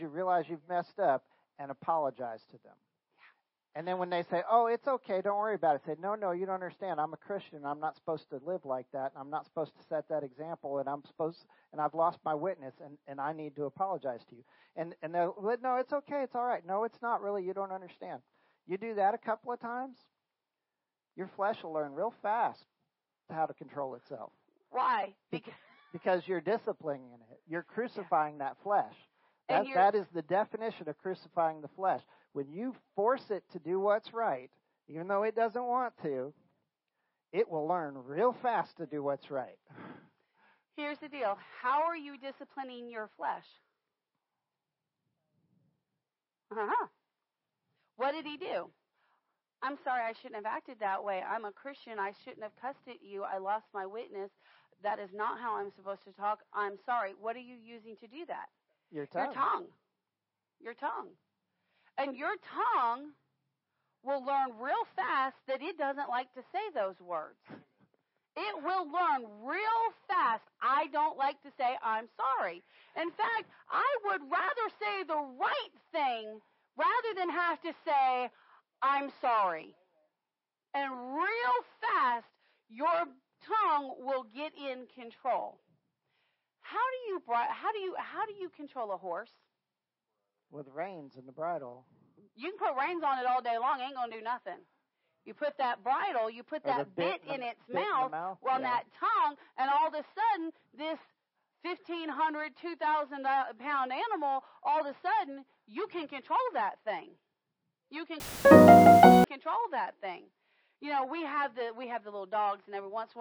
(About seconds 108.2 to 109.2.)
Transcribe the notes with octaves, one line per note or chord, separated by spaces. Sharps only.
C#5
G#2 F#3 B3 D#5
F5
F5
F#3 B3 F#5